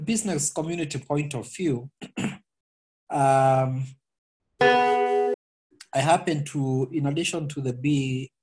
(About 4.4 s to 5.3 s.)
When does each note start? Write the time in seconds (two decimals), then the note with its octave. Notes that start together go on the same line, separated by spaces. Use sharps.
4.61 B3 G#4
5.07 G#4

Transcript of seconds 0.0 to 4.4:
business community point of view, um,